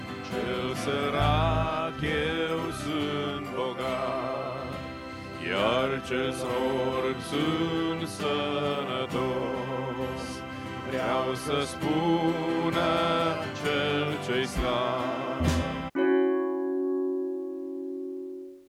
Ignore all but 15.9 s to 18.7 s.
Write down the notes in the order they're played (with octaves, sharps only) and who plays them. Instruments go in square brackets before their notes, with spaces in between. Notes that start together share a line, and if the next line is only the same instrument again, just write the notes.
[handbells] C#4 E4 F#4 C#5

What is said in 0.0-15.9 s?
cel sărac eu sunt bogat, iar cel sorb sunt sănătos. Vreau să spună cel ce slab,